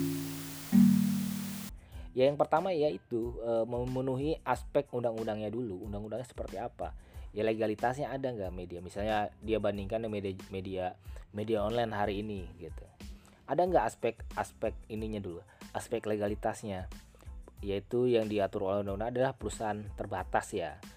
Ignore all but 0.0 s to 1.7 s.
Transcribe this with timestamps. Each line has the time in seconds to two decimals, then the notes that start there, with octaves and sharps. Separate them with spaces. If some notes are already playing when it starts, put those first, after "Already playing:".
Already playing: G2 D#3 C#4 F4
0.72 G#2 D#3 G3 A#3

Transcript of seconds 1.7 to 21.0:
ya yang pertama yaitu e, memenuhi aspek undang-undangnya dulu. Undang-undangnya seperti apa ya legalitasnya ada nggak media? Misalnya dia bandingkan media media media online hari ini gitu. Ada nggak aspek aspek ininya dulu? Aspek legalitasnya yaitu yang diatur oleh undang-undang adalah perusahaan terbatas ya